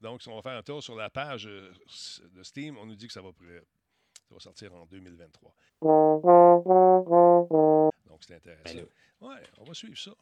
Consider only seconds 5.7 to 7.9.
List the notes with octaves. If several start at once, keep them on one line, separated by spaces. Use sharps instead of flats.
D#3
F3
F#3
F3
D#3